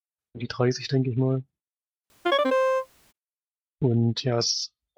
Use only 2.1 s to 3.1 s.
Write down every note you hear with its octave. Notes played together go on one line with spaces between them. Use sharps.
F4
C#5
D5
C4
C5